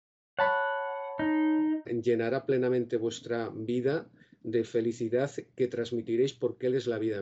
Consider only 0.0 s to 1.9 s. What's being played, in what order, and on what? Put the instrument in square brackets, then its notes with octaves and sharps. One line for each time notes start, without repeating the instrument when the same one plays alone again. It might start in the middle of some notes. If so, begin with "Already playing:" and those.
[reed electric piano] C#5 A5 B5 [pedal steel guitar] F#5
[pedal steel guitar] D#4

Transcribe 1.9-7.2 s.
llenará plenamente vuestra vida de felicidad que transmitiréis porque Él es la vida